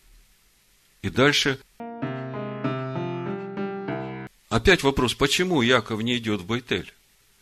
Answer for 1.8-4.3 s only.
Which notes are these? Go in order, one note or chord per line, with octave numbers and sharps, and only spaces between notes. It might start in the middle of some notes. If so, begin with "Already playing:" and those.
Already playing: A#3
C3
G#3
C3
F3
G3
G3
C2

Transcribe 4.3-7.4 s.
опять вопрос, почему Яков не идет в Байтель?